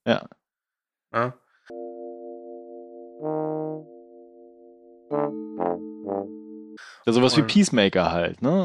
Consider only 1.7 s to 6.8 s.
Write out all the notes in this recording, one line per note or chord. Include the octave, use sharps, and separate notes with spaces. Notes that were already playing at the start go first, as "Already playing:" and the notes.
Already playing: C4 F4 A#4 D5 F5
D#3
D3 A3 D#4 A4
F2
G2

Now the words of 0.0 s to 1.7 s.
Ja. Ja?